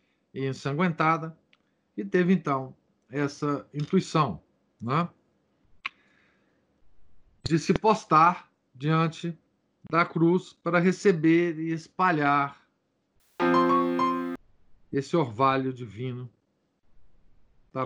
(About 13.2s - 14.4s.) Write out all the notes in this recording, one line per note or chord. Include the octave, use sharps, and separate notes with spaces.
F3 C4
C6
C#6
C6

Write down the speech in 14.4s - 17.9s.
esse orvalho divino da